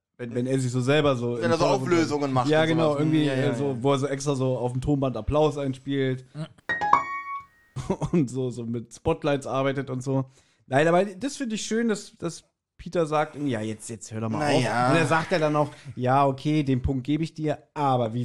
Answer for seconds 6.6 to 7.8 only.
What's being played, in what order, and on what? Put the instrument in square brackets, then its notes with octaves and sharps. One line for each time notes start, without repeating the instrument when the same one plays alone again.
[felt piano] A#6
G#5
C#6